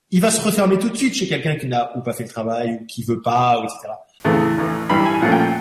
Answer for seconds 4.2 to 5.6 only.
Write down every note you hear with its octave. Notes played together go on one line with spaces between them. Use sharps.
E2 C#3 E3 A3 C4
A1 A2 E3
G2 E3 G3 B5
G#5
A#2 F3 A3 C#4 F#5
G5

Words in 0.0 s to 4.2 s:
Il va se refermer tout de suite chez quelqu'un qui n'a ou pas fait le travail ou qui veut pas, etc.